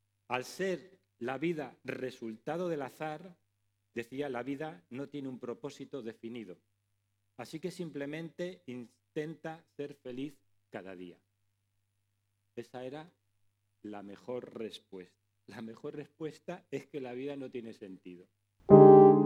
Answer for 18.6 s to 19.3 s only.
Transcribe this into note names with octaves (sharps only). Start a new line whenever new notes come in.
D3 G#3 D#4 G4 G#4